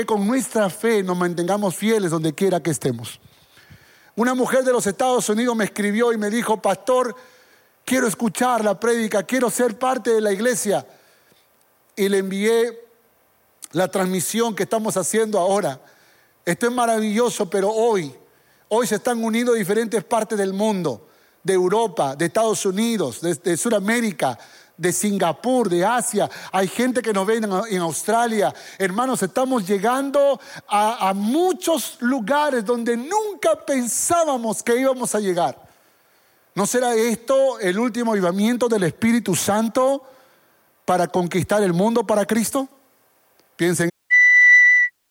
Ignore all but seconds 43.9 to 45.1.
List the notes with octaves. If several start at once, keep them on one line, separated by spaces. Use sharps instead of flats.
B6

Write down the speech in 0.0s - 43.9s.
con nuestra fe nos mantengamos fieles donde quiera que estemos. Una mujer de los Estados Unidos me escribió y me dijo, pastor, quiero escuchar la prédica, quiero ser parte de la iglesia. Y le envié la transmisión que estamos haciendo ahora. Esto es maravilloso, pero hoy, hoy se están uniendo diferentes partes del mundo, de Europa, de Estados Unidos, de, de Sudamérica, de Singapur, de Asia, hay gente que nos ve en, Australia. Hermanos, estamos llegando a, muchos lugares donde nunca pensábamos que íbamos a llegar. ¿No será esto el último avivamiento del Espíritu Santo para conquistar el mundo para Cristo? Piensen